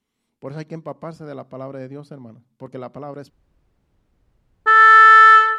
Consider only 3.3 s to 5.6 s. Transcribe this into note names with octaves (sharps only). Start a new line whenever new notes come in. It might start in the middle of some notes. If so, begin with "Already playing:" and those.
A4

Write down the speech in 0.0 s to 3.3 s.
Por eso hay que empaparse de la palabra de Dios, hermano, porque la palabra es